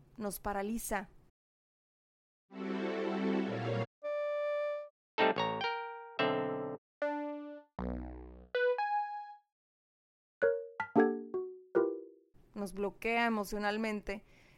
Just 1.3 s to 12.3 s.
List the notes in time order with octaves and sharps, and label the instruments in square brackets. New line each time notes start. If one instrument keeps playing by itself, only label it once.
[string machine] G3 C4 E4 F#4 A4
A#2 F#3 G3 A#3 C#5 F5
[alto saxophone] D5
[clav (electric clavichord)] G3 A3 C4 D#4 A4
A1 C#5 A#5
A#4 G5
B1 D3 C4 E5
[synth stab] D4
B1
B4
G#5
[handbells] A#4 C#5 F#6
A5 F6 B6
A#3 D4 G4 A4 F#5 G#6
F#4
E4 F4 G4 A#4 B4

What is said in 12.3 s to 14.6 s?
nos bloquea emocionalmente